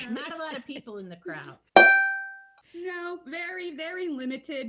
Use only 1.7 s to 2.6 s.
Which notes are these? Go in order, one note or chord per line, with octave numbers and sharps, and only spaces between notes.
G5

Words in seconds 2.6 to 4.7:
No, very, very limited.